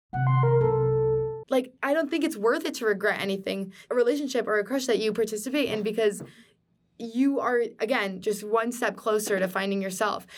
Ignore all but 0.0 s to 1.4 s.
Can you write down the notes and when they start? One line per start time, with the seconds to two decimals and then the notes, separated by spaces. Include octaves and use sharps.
0.13 C3 D#3 F#5
0.27 C6
0.43 A#4
0.61 C2 F#2 A4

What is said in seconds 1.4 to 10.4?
Like I don't think it's worth it to regret anything, a relationship or a crush that you participate in because you are again just one step closer to finding yourself.